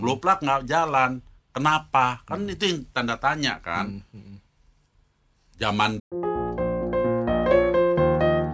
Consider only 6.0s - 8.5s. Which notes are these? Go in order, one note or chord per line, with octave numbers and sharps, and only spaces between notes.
F3
G#4
A#1
A#1 C5
A#2
C5
A#2
A#1 D#5
C5
F3 C#5
F3 C5
D#2 C5
F3 D#5